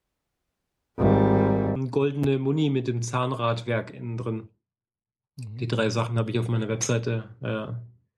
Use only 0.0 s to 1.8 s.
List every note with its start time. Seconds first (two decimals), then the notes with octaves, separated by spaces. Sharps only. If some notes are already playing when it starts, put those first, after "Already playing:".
0.98 G#1 G3